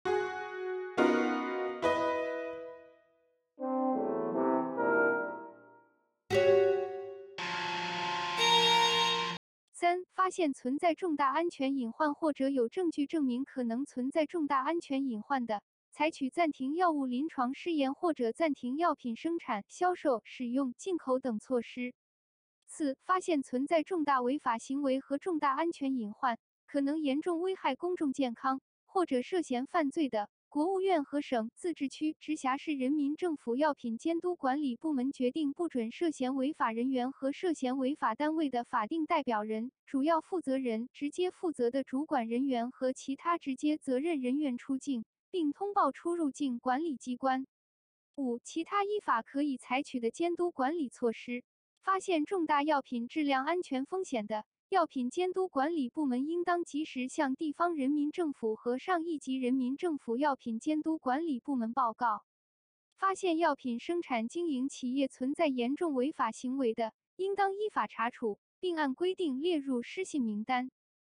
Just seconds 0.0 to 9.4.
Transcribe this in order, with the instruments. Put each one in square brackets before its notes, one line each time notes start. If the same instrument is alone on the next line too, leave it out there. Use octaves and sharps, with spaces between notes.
[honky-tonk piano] F#4 G#4
B3 C#4 D#4 F4 F#4 A#4
E4 B4 D#5
[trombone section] C4 D4 C5
E2 F#3 A3
C3 E3
G#1 A#2 G3 D4 E4 A#4
[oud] F#4 G4 C#5
[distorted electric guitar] F3 F#3
[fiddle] A#4 A#5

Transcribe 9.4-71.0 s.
三、发现存在重大安全隐患或者有证据证明可能存在重大安全隐患的，采取暂停药物临床试验或者暂停药品生产、销售、使用、进口等措施。四、发现存在重大违法行为和重大安全隐患，可能严重危害公众健康，或者涉嫌犯罪的，国务院和省、自治区、直辖市人民政府药品监督管理部门决定不准涉嫌违法人员和涉嫌违法单位的法定代表人、主要负责人、直接负责的主管人员和其他直接责任人员出境，并通报出入境管理机关。五、其他依法可以采取的监督管理措施。发现重大药品质量安全风险的，药品监督管理部门应当及时向地方人民政府和上一级人民政府药品监督管理部门报告。发现药品生产经营企业存在严重违法行为的，应当依法查处，并按规定列入失信名单。